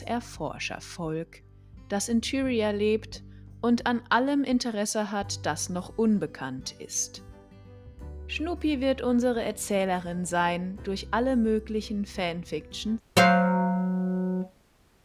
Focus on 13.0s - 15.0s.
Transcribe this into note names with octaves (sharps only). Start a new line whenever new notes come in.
F#3 C5 F5